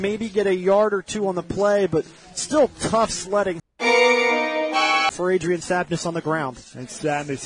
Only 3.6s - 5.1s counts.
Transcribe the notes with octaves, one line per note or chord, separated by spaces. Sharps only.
B3 A#4 F5 A#5 D6 C#7
D#4
G5 G#5 C#6 E6 F#6